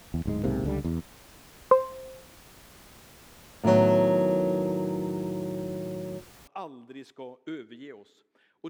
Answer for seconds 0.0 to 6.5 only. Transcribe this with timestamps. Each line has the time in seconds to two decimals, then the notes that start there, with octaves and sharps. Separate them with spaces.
0.14 E2
0.25 D1 G#2 G#3
0.43 B1 G#2 C3 A#3
0.63 C#2 D3 G3
0.84 E2
1.71 C5
3.64 A2 D#3 E3 F#3 B3